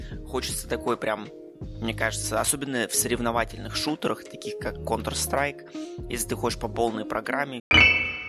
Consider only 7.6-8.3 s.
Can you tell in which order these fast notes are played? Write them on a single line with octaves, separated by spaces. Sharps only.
D7 F#7 C#7 E7